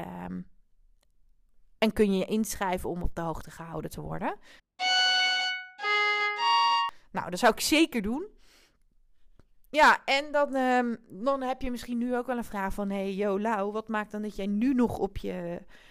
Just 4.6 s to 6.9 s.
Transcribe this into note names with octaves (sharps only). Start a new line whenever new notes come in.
F#5
G#4
A#5 C#6